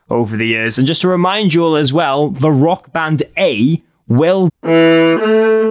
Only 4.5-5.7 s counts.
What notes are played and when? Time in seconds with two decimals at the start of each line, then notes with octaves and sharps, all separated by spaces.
4.66 E3
5.20 A3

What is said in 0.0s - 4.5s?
over the years. And just to remind you all as well, the rock band A will